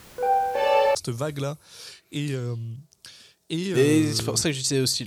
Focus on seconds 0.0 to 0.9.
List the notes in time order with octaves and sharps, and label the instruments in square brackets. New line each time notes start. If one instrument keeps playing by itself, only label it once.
[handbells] B4 G5
[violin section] A4 D5 A5 [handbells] C#5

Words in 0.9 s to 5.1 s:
cette vague-là. Et. euh, et, Et c'est pour ça que j'utilisais aussi.